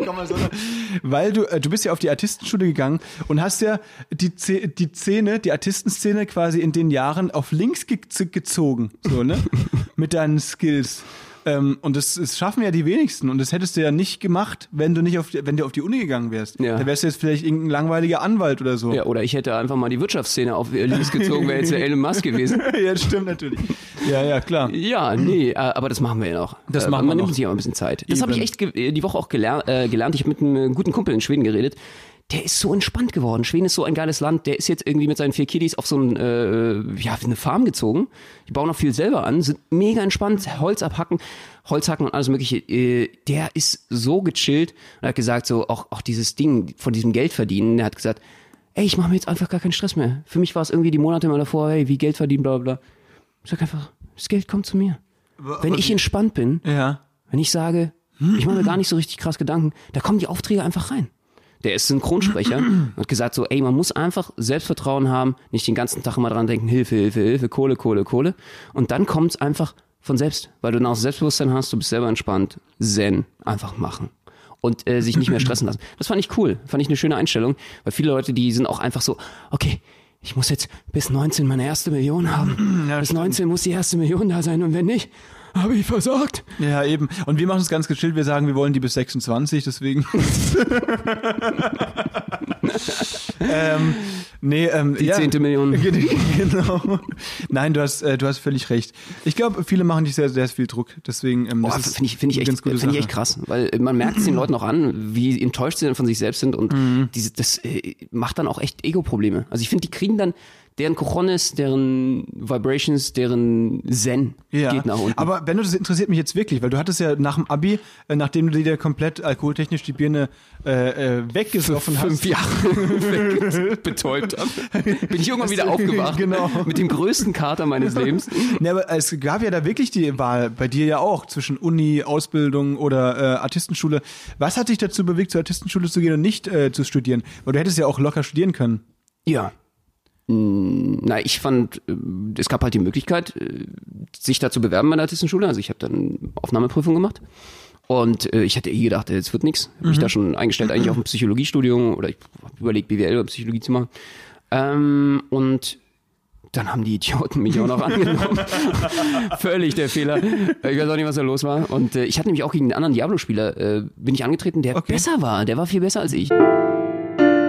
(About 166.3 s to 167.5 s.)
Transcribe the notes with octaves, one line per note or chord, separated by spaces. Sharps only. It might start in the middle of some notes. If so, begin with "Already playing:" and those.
Already playing: A2 E3 F4 A4
E4 G4
D4 F4